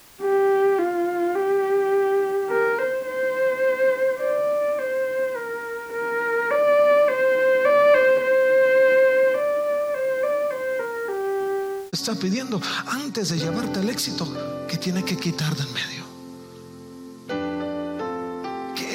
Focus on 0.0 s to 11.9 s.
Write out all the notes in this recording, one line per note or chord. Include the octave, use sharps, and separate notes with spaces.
G4
F4
G4
A#4
C5
C5
D5
C5
A#4
A#4
D5
C5
D5
C5
C5
D5
C5
D5
C5
A#4
G4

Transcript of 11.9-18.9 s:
está pidiendo antes de llevarte al éxito que tiene que quitar del medio. ¿Qué